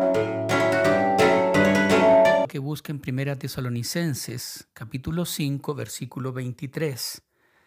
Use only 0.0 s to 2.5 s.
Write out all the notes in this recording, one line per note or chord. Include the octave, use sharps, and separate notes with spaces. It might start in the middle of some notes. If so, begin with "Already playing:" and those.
Already playing: F#3 C#4 E4
A2
F#3 C#4 E4
E4
F#4
G2 G4
F#3 A3 C#4 E4 A4
G2 B4
C#5
B4
F#3 A3 C#4 E4
D5